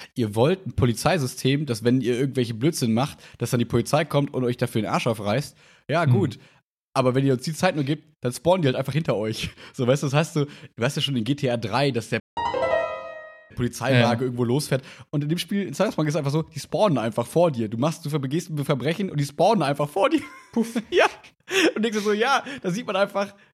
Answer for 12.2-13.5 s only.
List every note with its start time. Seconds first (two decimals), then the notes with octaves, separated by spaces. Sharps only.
12.37 A#5
12.45 B5
12.54 C5
12.62 E5
12.71 D#5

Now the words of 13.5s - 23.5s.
Polizeiwagen ja. irgendwo losfährt. Und in dem Spiel in Cyberpunk ist es einfach so, die spawnen einfach vor dir. Du machst, du begehst ein Verbrechen und die spawnen einfach vor dir. Puff. ja. Und denkst du so, ja, da sieht man einfach,